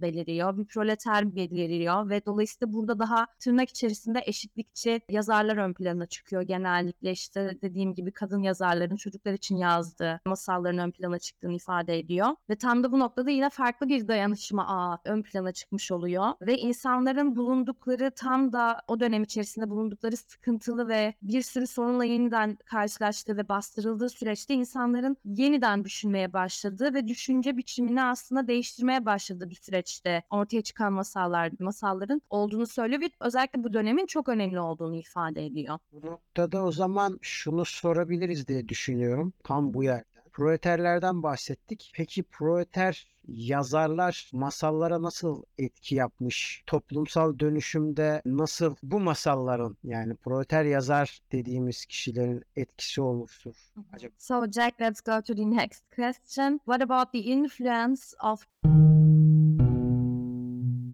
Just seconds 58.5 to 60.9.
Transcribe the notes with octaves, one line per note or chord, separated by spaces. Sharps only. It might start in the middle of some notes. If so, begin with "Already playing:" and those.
D#3
B2